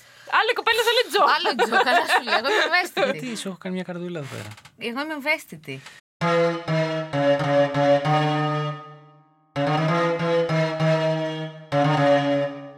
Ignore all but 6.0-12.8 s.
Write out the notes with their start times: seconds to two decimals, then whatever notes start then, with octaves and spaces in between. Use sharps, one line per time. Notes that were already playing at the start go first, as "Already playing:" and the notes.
6.21 E3
6.68 D#3
7.13 C#3
7.39 D3
7.44 C#3
7.74 C#3
8.05 D3
9.56 C#3
9.67 D3
9.77 D#3
9.88 E3
10.19 E3
10.49 D#3
10.80 D#3
11.72 C#3
11.84 D3
11.97 C#3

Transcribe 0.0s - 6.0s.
Άλλη κοπέλα, άλλη τζο. Άλλο τζο, καλά σου λέω. Εγώ είμαι ευαίσθητη. Τι, σου έχω κάνει μια καρδούλα εδώ πέρα. Εγώ είμαι ευαίσθητη.